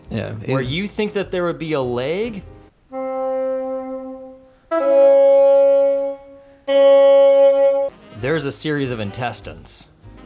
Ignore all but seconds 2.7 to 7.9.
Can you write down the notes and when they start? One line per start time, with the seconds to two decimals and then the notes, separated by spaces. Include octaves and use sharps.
2.92 C4
4.71 E4
4.80 C#4
6.69 C#4